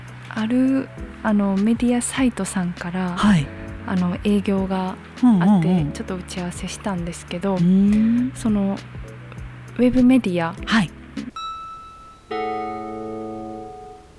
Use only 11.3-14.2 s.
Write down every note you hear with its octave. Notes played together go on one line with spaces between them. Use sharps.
E6
A2 G#4 A4 F#5